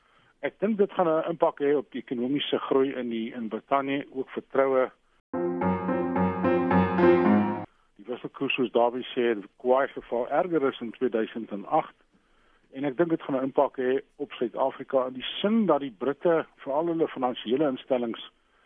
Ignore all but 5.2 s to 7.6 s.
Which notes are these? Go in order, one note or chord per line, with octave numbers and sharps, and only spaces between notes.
F3 C4
F#2
F3 C4
F#2
F3 C4
F#2
F3 C4
G#2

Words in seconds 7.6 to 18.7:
Die wisselkoers soos Dawie sê, het kwai geval erger as in 2008. En ek dink dit gaan 'n impak hê op Suid-Afrika in die sin dat die Britte, veral hulle finansiële instellings,